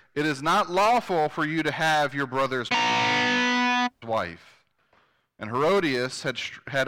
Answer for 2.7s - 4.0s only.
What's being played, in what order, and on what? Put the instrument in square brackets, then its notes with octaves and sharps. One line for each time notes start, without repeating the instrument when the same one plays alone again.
[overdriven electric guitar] B3 A#5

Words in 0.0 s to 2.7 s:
It is not lawful for you to have your brother's